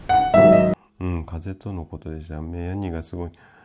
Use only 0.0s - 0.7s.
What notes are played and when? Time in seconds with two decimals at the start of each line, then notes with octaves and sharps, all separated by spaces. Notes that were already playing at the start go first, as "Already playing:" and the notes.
0.09 F#5
0.33 G#2 D#3 F#3 E5
0.52 D#5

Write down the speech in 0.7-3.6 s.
うん、風邪とのことでした。目やにがすごい。